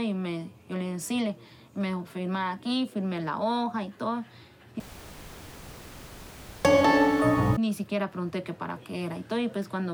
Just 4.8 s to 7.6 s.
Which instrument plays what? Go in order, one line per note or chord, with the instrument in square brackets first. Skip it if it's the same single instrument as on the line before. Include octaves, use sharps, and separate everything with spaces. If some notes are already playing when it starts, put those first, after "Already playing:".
[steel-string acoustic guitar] C#4 [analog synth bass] D4 [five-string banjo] C#5
[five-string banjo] A4
[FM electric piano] B1 D#5 C#6
[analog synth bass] G#2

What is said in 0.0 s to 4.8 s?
Y me, yo le dije, sí, me dijo, aquí, firmé la hoja y todo. Y